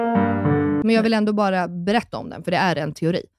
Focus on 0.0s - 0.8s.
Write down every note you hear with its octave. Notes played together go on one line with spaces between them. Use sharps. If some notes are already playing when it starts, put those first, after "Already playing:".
Already playing: A#3
G2
D3